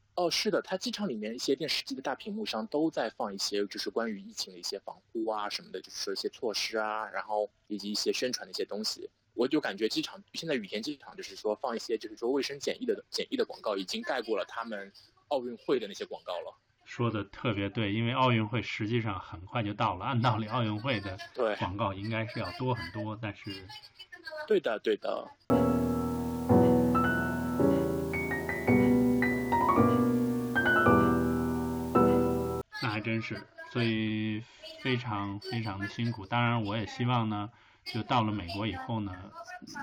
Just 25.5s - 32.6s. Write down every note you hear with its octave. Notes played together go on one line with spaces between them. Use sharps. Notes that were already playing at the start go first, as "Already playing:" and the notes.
Already playing: E2 B2 A#3 C#4 E4 E6
E2 B2 F#3 B3
E6
F#6
E2 C#3 G3 C#4
C#7
A#6
B6
C#2 B2 G3 B3 C#7
B6
A#5
B5
C#6
B2 A#3 D4 D6
G6
F#6
E6
E2 B2 G3 D6
E2 B2 G3 B3 E6